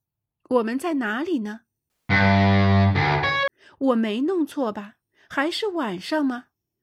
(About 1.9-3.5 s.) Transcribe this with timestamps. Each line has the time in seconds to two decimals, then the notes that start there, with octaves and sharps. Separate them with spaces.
2.10 G2
2.95 D2
3.24 C#5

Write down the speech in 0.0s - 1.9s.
我们在哪里呢？